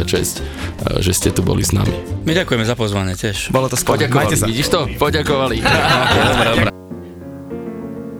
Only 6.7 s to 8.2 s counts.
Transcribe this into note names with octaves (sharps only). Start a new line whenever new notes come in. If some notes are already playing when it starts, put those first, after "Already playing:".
Already playing: F#2
F2
C#3
F3 A#3
A3
C#3 A#3
A#3